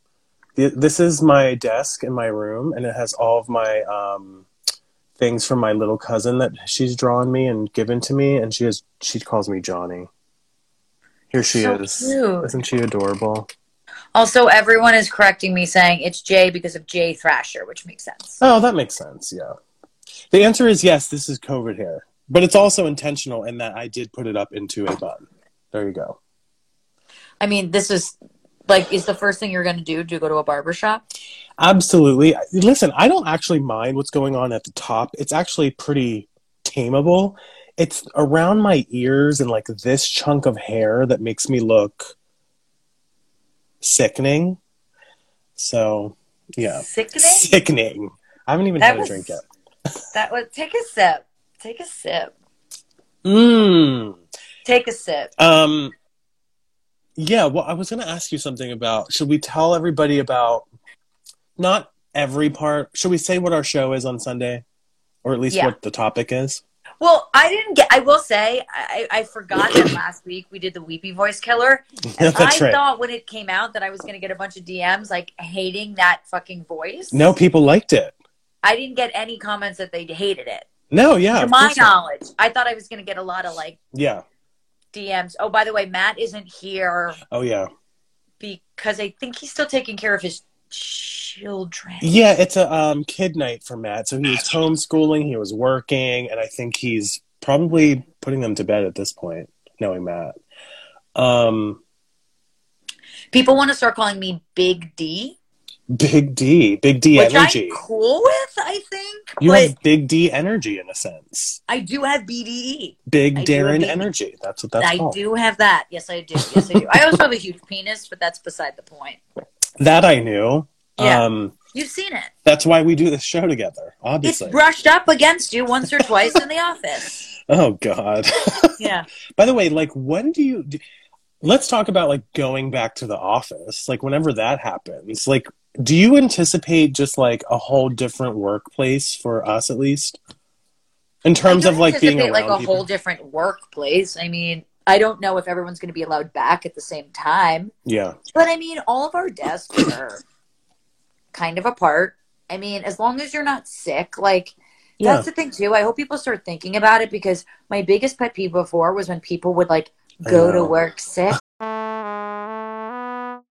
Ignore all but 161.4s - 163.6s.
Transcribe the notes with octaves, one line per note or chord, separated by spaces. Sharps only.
A3
G#3
A3
B3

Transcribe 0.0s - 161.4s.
Th- This is my desk in my room, and it has all of my um, things from my little cousin that she's drawn me and given to me, and she has she calls me Johnny. Here she So is. cute. Isn't she adorable? Also, everyone is correcting me saying it's J because of Jay Thrasher, which makes sense. Oh, that makes sense. Yeah. The answer is yes. This is COVID hair, but it's also intentional in that I did put it up into a bun. There you go. I mean, this is like, is the first thing you're going to do to go to a barber shop? Absolutely. Listen, I don't actually mind what's going on at the top. It's actually pretty tameable. It's around my ears and like this chunk of hair that makes me look sickening. So, yeah. Sickening. Sickening. I haven't even That had a drink yet. That would take a sip. Take a sip. Mmm. Take a sip. Um, yeah, well, I was going to ask you something about. Should we tell everybody about not every part? Should we say what our show is on Sunday, or at least Yeah. what the topic is? Well, I didn't get. I will say, I, I forgot that last week we did the Weepy Voice Killer. And That's I right. thought when it came out that I was going to get a bunch of DMs like hating that fucking voice. No, people liked it. I didn't get any comments that they hated it. No, yeah, to my course not. knowledge, I thought I was going to get a lot of like Yeah. DMs. Oh, by the way, Matt isn't here Oh, yeah. because I think he's still taking care of his children. Yeah, it's a um, kid night for Matt. So he was homeschooling, he was working, and I think he's probably putting them to bed at this point, knowing Matt. Um, People want to start calling me Big D, Big D, Big D which energy. I'm cool with. I think, You have Big D energy in a sense. I do have BDE. Big I Daryn energy. That's what that's I called. do have that. Yes, I do. Yes, I do. I also have a huge penis, but that's beside the point. That I knew. Yeah. Um, You've seen it. that's why we do this show together, It's obviously. brushed up against you once or twice in the office. oh, God. Yeah. By the way, like, when do you. do- Let's talk about, like, going back to the office. Like, whenever that happens. Like, do you anticipate just like a whole different workplace for us at least? In terms of like being like a people? whole different workplace. I mean, I don't know if everyone's going to be allowed back at the same time, Yeah. but I mean, all of our desks are kind of apart. I mean, as long as you're not sick, like Yeah. that's the thing too. I hope people start thinking about it because my biggest pet peeve before was when people would like go to work sick.